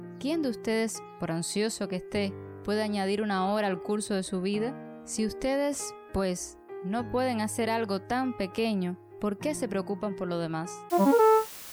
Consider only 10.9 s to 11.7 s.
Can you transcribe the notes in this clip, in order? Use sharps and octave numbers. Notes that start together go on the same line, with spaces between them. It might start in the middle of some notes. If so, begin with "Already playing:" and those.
F4
G3
C#4
A#4
A4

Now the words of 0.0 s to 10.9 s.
¿Quién de ustedes, por ansioso que esté, puede añadir una hora al curso de su vida? Si ustedes, pues, no pueden hacer algo tan pequeño, ¿por qué se preocupan por lo demás?